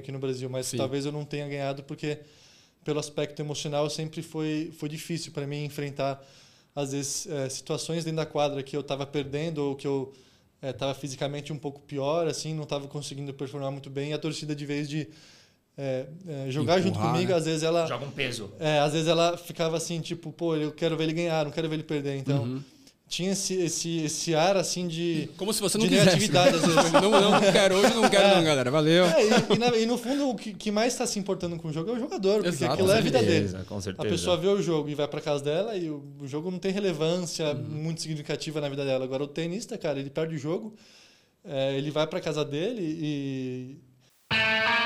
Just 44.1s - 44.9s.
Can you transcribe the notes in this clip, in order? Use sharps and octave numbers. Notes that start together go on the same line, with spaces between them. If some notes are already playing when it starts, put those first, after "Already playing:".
A3
A#3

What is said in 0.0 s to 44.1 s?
aqui no Brasil, mas Sim. talvez eu não tenha ganhado porque pelo aspecto emocional sempre foi foi difícil para mim enfrentar às vezes é, situações dentro da quadra que eu estava perdendo ou que eu estava é, fisicamente um pouco pior, assim, não estava conseguindo performar muito bem. E a torcida de vez de é, é, jogar Empurrar, junto comigo, né? às vezes ela joga um peso. É, às vezes ela ficava assim, tipo, pô, eu quero ver ele ganhar, não quero ver ele perder. Então uhum tinha esse, esse, esse ar assim de. Como se você não quisesse. Atividade, às vezes. não, não, não quero hoje, não quero, é. não, galera. Valeu. É, e, e, na, e, no fundo, o que, que mais está se importando com o jogo é o jogador, porque Exato, aquilo é a vida dele. Com certeza. A pessoa vê o jogo e vai para casa dela e o, o, jogo não tem relevância uhum. muito significativa na vida dela. Agora, o tenista, cara, ele perde o jogo, é, ele vai para casa dele e.